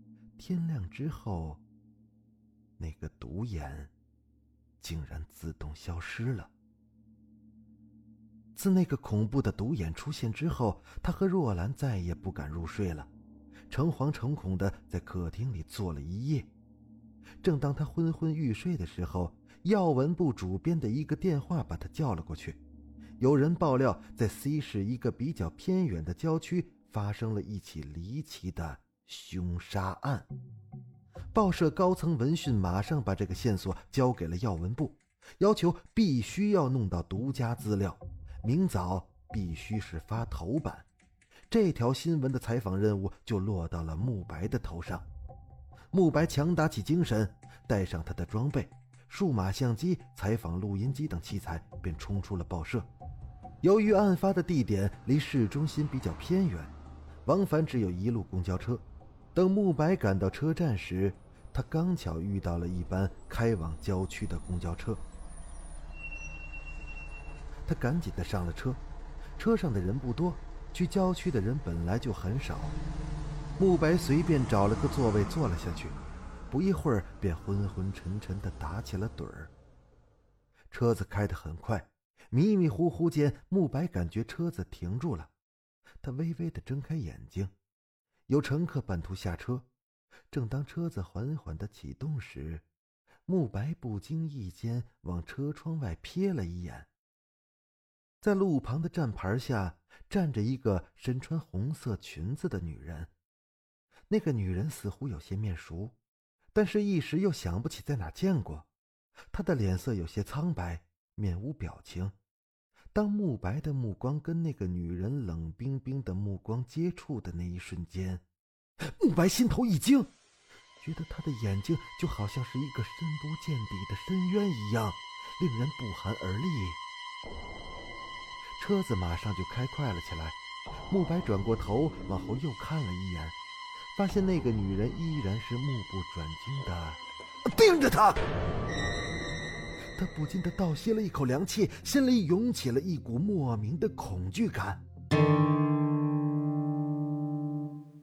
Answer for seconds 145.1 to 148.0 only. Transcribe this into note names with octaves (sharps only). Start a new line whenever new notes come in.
D3 D#3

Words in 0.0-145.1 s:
天亮之后，那个独眼竟然自动消失了。自那个恐怖的独眼出现之后，他和若兰再也不敢入睡了，诚惶诚恐的在客厅里坐了一夜。正当他昏昏欲睡的时候，要闻部主编的一个电话把他叫了过去。有人爆料，在 C 市一个比较偏远的郊区发生了一起离奇的凶杀案。报社高层闻讯，马上把这个线索交给了要闻部，要求必须要弄到独家资料。明早必须是发头版，这条新闻的采访任务就落到了慕白的头上。慕白强打起精神，带上他的装备、数码相机、采访录音机等器材，便冲出了报社。由于案发的地点离市中心比较偏远，往返只有一路公交车。等慕白赶到车站时，他刚巧遇到了一班开往郊区的公交车。他赶紧的上了车，车上的人不多，去郊区的人本来就很少。慕白随便找了个座位坐了下去，不一会儿便昏昏沉沉的打起了盹儿。车子开得很快，迷迷糊糊间，慕白感觉车子停住了，他微微的睁开眼睛，有乘客半途下车。正当车子缓缓的启动时，慕白不经意间往车窗外瞥了一眼。在路旁的站牌下站着一个身穿红色裙子的女人，那个女人似乎有些面熟，但是一时又想不起在哪见过。她的脸色有些苍白，面无表情。当慕白的目光跟那个女人冷冰冰的目光接触的那一瞬间，慕白心头一惊，觉得她的眼睛就好像是一个深不见底的深渊一样，令人不寒而栗。车子马上就开快了起来，慕白转过头往后又看了一眼，发现那个女人依然是目不转睛的盯着他。他不禁的倒吸了一口凉气，心里涌起了一股莫名的恐惧感。